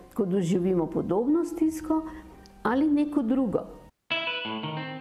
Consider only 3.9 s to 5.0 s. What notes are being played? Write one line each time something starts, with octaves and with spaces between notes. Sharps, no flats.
E4
B4
A2
D#3
C4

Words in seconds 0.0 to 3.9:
ko doživimo podobno stisko ali neko drugo.